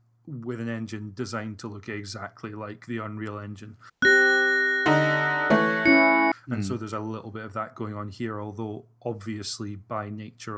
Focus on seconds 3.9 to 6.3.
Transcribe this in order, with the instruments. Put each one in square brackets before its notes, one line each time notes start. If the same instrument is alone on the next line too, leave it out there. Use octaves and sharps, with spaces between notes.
[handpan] C4 G4 [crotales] F#6 A#6
[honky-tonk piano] D3 D#4
[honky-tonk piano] E3 A3 [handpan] C#5
[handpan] C#4 E4 [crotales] C#7